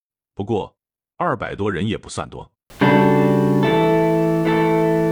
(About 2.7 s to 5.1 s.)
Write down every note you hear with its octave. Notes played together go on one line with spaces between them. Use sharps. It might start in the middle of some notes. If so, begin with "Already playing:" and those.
C#3 G3 D4 F#4 A4
E3 A3 E4 A4
E3 A3 E4 A4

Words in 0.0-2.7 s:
不过二百多人也不算多，